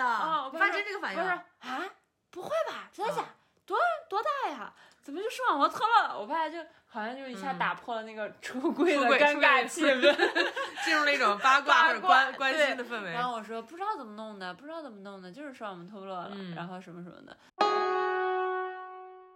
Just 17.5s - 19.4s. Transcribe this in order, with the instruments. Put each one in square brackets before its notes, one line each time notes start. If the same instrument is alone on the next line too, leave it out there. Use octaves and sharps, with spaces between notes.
[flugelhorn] F#4 [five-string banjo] G#4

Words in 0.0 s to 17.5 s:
啊，我爸真这个反应我说啊，不会吧？真的假？多多大呀？怎么就视网膜脱落了？我爸就好像就一下打破了那个出柜的尴尬气氛。进入了一种八卦或者关关心的氛围然。后我说不知道怎么弄的，不知道怎么弄的，就是视网膜脱落了，嗯然后什么什么的，